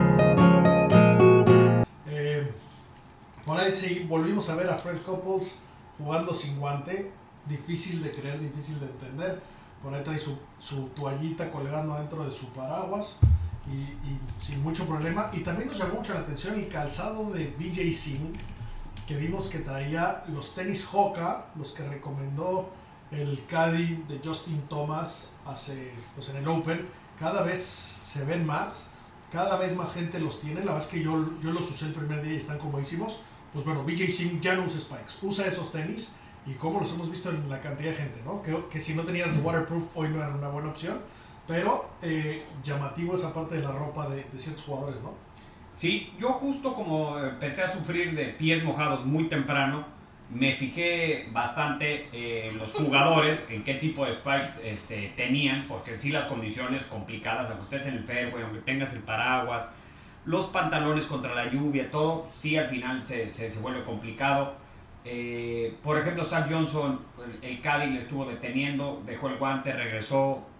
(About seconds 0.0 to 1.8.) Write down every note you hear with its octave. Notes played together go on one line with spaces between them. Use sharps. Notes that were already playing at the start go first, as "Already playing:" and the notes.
Already playing: D#2 C#3 F3 G#3
D#5
D#2 C#3 F3 G#3 C#5
D#5
A#2 F3 G#3 D#5
F#4
A#2 F3 G#3 F#4